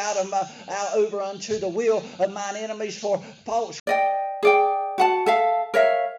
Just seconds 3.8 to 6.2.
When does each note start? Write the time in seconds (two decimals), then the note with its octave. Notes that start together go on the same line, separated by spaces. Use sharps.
3.87 D5 D#5 G5
4.43 G#4 D5 G5
4.98 F#4 F#5 A5
5.26 A4 E5 F5
5.74 A#4 C#5 E5 F5